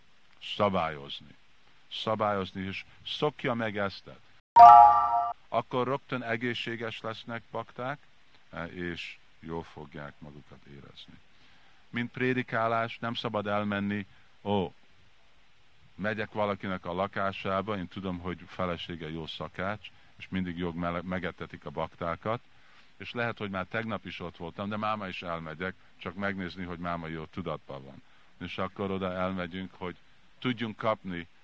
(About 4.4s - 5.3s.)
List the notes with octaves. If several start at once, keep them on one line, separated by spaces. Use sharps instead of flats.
F5 G#5 A#5 D6 E6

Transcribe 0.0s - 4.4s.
Szabályozni. Szabályozni, és szokja meg eztet